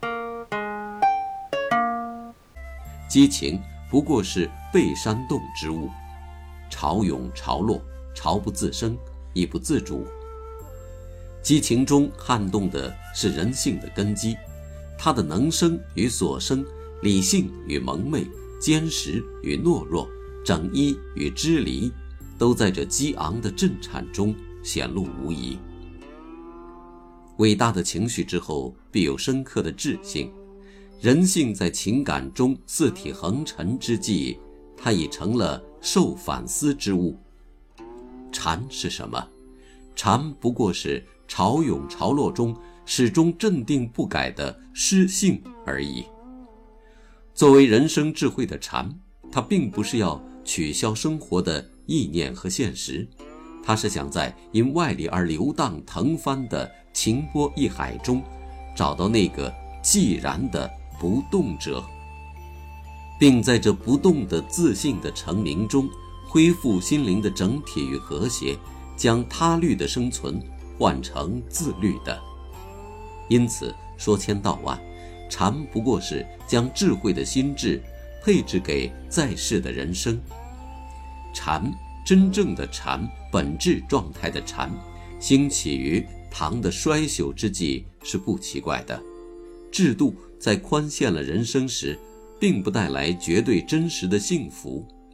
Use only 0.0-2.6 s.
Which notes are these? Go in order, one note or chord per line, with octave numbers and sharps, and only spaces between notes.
A#3
G#3
G5
C#5
A#3